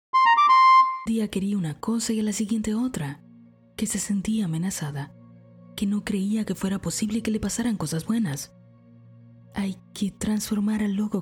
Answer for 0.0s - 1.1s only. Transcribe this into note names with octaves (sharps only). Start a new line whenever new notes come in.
C6
A#5
D6
C6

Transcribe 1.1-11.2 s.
día quería una cosa y a la siguiente otra, que se sentía amenazada que no creía que fuera posible que le pasaran cosas buenas. Hay que transformar al loco